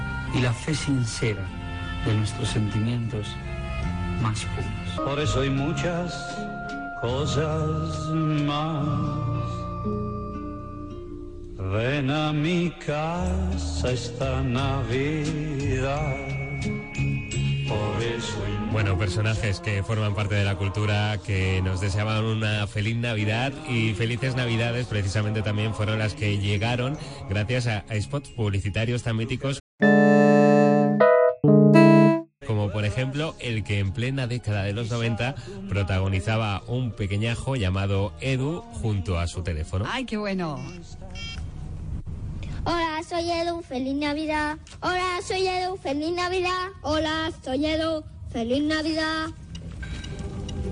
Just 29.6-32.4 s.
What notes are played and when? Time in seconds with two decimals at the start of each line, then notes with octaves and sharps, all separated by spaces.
29.82 D3 G#3 A6
31.00 B4 D#5 E5
31.44 D3 G#3
31.75 E4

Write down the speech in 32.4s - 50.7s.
como por ejemplo el que en plena década de los 90 protagonizaba un pequeñajo llamado Edu junto a su teléfono. ¡Ay, qué bueno! Hola, soy Edu, feliz Navidad. Hola, soy Edu, feliz Navidad. Hola, soy Edu, feliz Navidad.